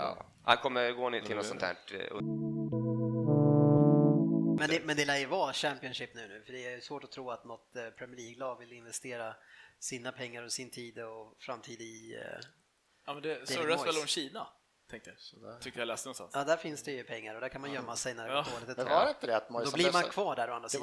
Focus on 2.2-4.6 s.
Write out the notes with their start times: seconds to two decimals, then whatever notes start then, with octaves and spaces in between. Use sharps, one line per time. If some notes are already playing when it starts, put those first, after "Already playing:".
Already playing: D3 A3 E4
2.72 B2 A3 E4 B4
3.25 D3
3.77 E3 A3 C#4 E4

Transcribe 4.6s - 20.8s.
Men det, men det lär ju vara Championship nu, nu för det är svårt att tro att något eh, Premier League-lag vill investera sina pengar och sin tid och framtid i... eh, Ja, men det surras väl om Kina, tänkte jag. Tyckte jag läste någonstans. Ja, där finns det ju pengar och där kan man gömma sig när det går dåligt ett var det inte det Då blir man kvar där å andra Det sidan.